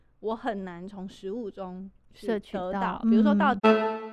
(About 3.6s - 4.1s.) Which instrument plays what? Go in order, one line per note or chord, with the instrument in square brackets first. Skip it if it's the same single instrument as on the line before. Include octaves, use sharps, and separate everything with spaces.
[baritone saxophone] A3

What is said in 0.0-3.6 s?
我很难从食物中去摄取到得到，比如说到嗯。